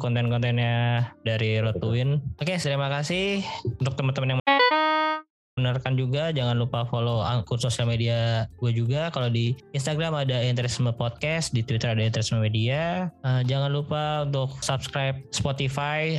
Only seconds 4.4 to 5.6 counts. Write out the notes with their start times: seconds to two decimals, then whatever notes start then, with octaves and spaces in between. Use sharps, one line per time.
4.47 C#4
4.59 B4
4.71 D#4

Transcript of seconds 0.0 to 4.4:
konten-kontennya dari Road to Win oke terima kasih. Untuk teman-teman yang